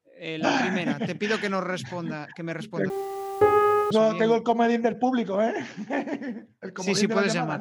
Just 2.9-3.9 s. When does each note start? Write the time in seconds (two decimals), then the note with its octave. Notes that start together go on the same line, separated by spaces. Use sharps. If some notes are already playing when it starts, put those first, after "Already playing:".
Already playing: G4
3.41 G#4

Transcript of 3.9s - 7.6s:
Tengo, tengo el comodín del público, ¿eh? El sí, sí, puedes llamar.